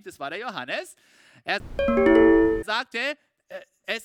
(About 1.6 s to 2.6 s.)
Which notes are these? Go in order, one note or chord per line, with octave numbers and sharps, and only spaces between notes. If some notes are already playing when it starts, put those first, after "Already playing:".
C#5
A#3
G4
E4
A4